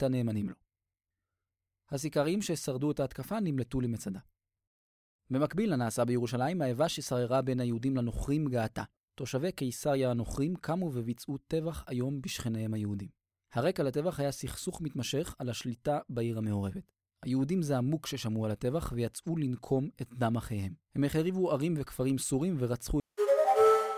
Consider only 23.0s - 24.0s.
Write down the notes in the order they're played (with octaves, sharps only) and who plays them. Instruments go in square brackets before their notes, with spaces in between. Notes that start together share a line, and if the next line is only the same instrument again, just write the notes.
[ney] G#4
C#5
D#5
G5
A4